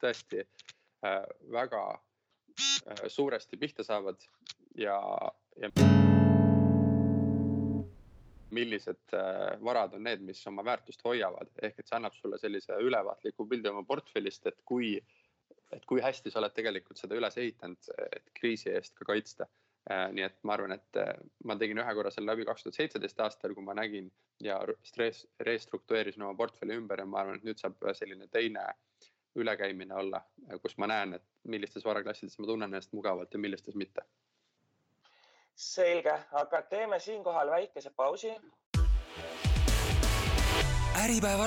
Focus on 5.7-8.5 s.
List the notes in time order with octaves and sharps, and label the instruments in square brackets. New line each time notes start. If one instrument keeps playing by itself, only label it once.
[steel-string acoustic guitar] G2 C#3 A3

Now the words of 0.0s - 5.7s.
tõesti äh, väga äh, suuresti pihta saavad ja, ja